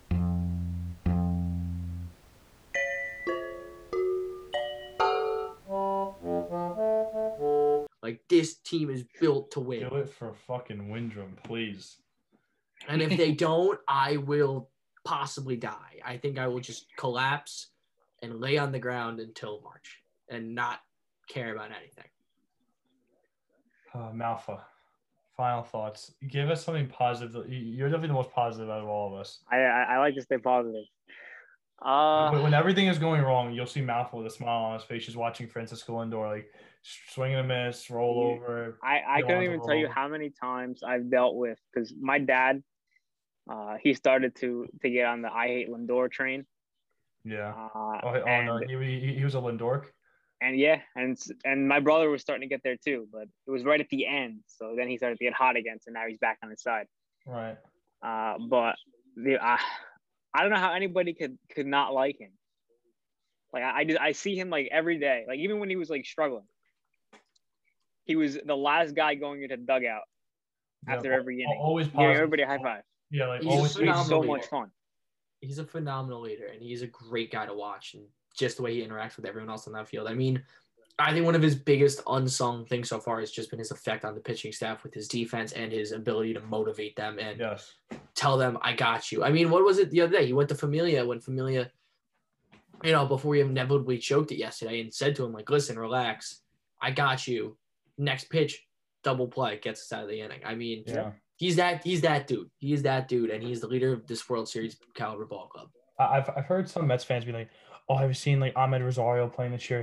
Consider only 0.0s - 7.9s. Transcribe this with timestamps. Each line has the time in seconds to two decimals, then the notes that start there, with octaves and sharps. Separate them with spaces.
0.11 F2
1.06 F2
2.74 C#5 B6
3.27 F4 C5
3.93 F#4
4.53 D5 F#7
5.00 G4 A4 F#5 A5 D6 E6
5.67 G3
6.18 F2
6.49 F3
6.74 A3
7.12 A3
7.36 D3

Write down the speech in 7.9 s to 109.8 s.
Like this team is built to win. Do it for fucking Windrum, please. And if they don't, I will possibly die. I think I will just collapse and lay on the ground until March and not care about anything. Uh, Malfa, final thoughts. Give us something positive. You're definitely the most positive out of all of us. I, I I like to stay positive. Uh, when, when everything is going wrong, you'll see Malfa with a smile on his face, just watching Francisco Lindor like swing and a miss, roll over. I, I couldn't even tell you how many times I've dealt with because my dad, uh, he started to to get on the I hate Lindor train. Yeah. Uh, Oh, oh and no, he, he, he was a Lindork. and yeah, and and my brother was starting to get there too, but it was right at the end. So then he started to get hot again. So now he's back on his side. Right. Uh, but the uh, I don't know how anybody could could not like him. Like I, I just I see him like every day. Like even when he was like struggling, he was the last guy going into the dugout after Yeah, every inning. Always Yeah, everybody high five. Yeah, like He's always. just so much fun. He's a phenomenal leader, and he's a great guy to watch, and just the way he interacts with everyone else on that field. I mean, I think one of his biggest unsung things so far has just been his effect on the pitching staff with his defense and his ability to motivate them and Yes. tell them, "I got you." I mean, what was it the other day? He went to Familia when Familia, you know, before he inevitably choked it yesterday, and said to him, "Like, listen, relax, I got you." Next pitch, double play, gets us out of the inning. I mean, Yeah. he's that he's that dude. He's that dude, and he's the leader of this World Series caliber ball club. I've, I've heard some Mets fans be like, "Oh, I've seen like Amed Rosario playing this year.